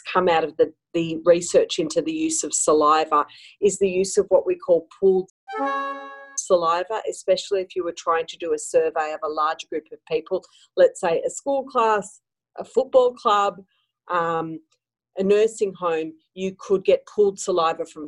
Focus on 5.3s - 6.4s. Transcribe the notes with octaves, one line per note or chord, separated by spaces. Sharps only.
G5
A4
C#4
C#5